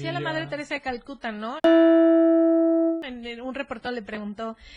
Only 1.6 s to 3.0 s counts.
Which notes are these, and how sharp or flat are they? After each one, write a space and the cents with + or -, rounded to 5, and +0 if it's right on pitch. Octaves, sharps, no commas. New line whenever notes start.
E4 +0 E5 +0